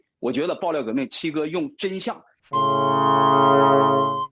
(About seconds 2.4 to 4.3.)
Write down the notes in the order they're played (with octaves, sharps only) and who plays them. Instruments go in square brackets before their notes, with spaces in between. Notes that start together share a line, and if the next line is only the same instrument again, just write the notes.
[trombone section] A2 C#3 [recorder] C6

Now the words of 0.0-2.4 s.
我觉得爆料革命七哥用真相，